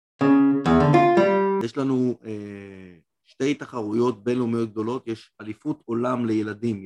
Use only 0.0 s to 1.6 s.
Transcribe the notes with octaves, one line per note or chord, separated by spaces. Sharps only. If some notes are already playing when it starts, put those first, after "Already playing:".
C#3
E2
D3
F4
G3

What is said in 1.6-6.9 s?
יש לנו אה, שתי תחרויות בינלאומיות גדולות, יש אליפות עולם לילדים,